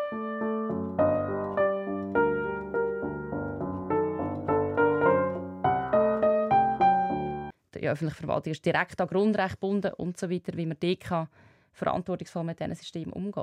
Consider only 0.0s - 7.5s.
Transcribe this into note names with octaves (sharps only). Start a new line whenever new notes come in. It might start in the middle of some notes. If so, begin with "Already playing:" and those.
Already playing: D5
A3
A3
F#2
G1 D#5
G3
G3 D5
G2
D2 A#4
G3
G3 A#4
D2
G1
F#2
D#3 A4
G1
G1 A4
D3 A#4
A#4
F#2 C5
F#2
C2 F#5
A3 D#5
A3 D#5
C2 G5
F#3 G5
D2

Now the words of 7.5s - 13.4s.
Die öffentliche Verwaltung ist direkt an Grundrecht gebunden und so weiter, wie man die kann verantwortungsvoll mit diesen Systemen umgehen.